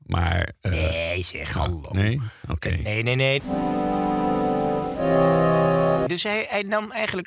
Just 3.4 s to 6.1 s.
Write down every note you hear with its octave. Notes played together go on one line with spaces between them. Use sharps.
D3 F3 G3 B3 C4
C3 E3 C4 F4 C#5 D#5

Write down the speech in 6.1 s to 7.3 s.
Dus hij, hij nam eigenlijk...